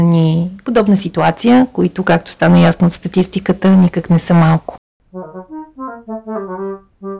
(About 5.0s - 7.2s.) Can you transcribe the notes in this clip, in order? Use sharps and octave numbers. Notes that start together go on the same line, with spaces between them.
F#3
D#3
F#3
D#4
C4
A#3
A3
A3
G3
F#3
G3
G3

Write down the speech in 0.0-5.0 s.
ни, подобна ситуация, които, както стана ясно от статистиката, никак не са малко.